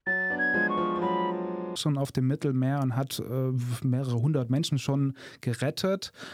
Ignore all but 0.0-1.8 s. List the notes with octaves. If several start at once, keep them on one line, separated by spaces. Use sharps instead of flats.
F#3 A6
B3 D4
G#6
F3 G#3
C#6
F3
F3
F#3 B5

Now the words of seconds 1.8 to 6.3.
schon auf dem Mittelmeer und hat äh, mehrere hundert Menschen schon gerettet.